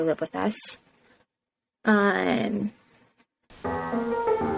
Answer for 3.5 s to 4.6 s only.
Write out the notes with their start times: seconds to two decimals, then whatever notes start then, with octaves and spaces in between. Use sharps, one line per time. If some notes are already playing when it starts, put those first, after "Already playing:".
3.64 E2
3.92 A#3
4.11 A#4
4.27 A4
4.41 D#2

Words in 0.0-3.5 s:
live with us. Um,